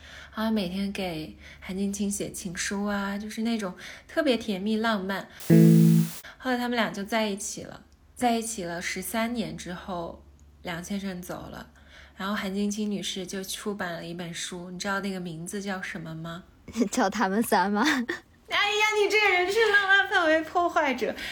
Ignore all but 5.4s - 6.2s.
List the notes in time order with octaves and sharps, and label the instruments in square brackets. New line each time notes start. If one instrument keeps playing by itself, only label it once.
[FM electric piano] E3 A3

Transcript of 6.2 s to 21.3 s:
后来他们俩就在一起了，在一起了十三年之后，梁先生走了，然后韩晶晶女士就出版了一本书，你知道那个名字叫什么吗？叫他们仨吗？哎呀，你这个人是浪漫氛围破坏者，